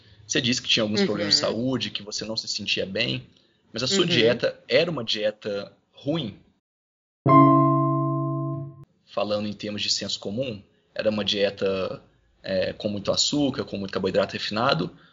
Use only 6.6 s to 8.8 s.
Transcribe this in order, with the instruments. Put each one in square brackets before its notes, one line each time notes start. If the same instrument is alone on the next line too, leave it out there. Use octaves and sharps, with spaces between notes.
[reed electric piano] C#3 E4 E5 C6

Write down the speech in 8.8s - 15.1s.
falando em termos de senso comum? Era uma dieta é, com muito açúcar, com muito carboidrato refinado?